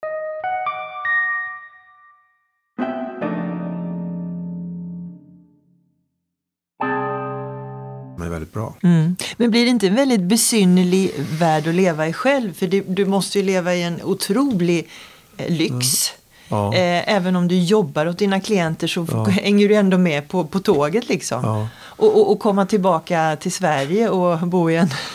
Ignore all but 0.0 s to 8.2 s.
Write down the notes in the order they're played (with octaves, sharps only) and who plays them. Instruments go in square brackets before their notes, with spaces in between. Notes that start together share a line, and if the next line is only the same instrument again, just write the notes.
[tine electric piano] D#5
F#5
D6
A#6
[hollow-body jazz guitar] B3 C4 F#4 E5 G5
F2 C#3 A3 A#3 D4 D#4
[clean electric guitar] C2 C4 G#4 D5 G5 A5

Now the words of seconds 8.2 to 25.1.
mig väldigt bra. Mm. Men blir det inte en väldigt besynnerlig värld att leva i själv? För du, du måste ju leva i en otrolig eh, lyx. Ja. Eh, även om du jobbar åt dina klienter så Ja. hänger du ändå med på, på tåget liksom. Ja. Och, och, och komma tillbaka till Sverige och bo i en